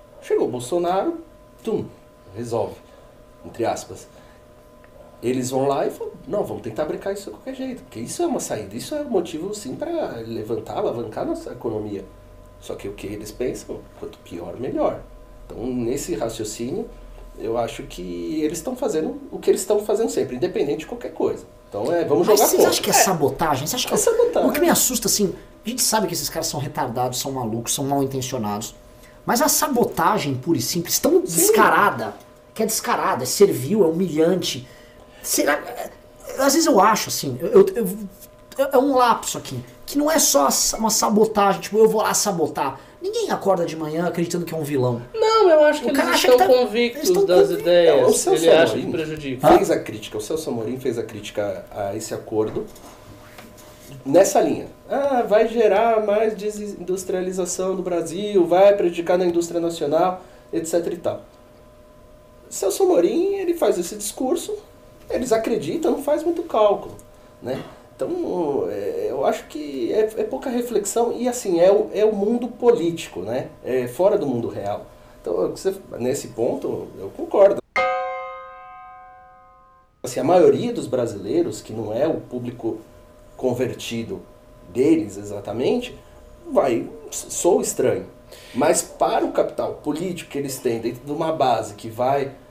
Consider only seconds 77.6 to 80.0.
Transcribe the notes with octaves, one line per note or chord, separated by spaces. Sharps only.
C5 F#5 C6 D#6 C7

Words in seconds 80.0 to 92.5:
Assim, a maioria dos brasileiros, que não é o público convertido deles exatamente, vai, sou estranho. Mas para o capital político que eles têm dentro de uma base que vai,